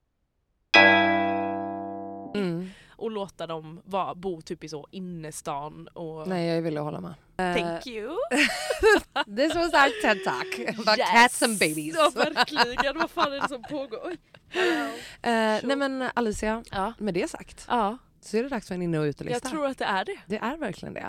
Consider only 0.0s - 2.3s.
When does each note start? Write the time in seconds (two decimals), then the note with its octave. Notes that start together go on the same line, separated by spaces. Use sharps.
0.74 G2 E4 G#5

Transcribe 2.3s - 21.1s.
mm. Och låta dem vara, bo typ i så innerstan och nej jag vill hålla med. thank you. This was our TED talk about Yes. cats and babies. Ja verkligen, vad fan är det som pågår? Eh, nej men Alicia, Ja. med det sagt ja, så är det dags för en inne och jag utelista. tror att det är det. Det är verkligen det.